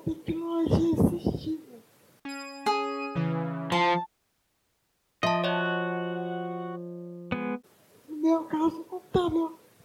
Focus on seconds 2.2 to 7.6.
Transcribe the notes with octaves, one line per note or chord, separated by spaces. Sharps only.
C#4 D#7
G#4
C#3 E3
F3 A5
F3 D#5 E5 A5
F#4 C#5 D#5 F#5
G#3 B3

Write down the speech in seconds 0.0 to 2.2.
tecnologia assistiva.